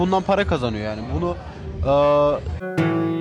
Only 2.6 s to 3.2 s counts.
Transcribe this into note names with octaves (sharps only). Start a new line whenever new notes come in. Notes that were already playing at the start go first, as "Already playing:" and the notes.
Already playing: F#3
A2 E3